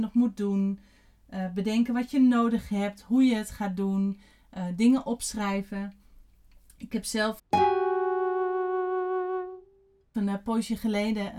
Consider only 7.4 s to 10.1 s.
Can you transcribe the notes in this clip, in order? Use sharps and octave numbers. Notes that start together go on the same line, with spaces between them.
F#4 G4 G#5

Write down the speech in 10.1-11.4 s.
een poosje geleden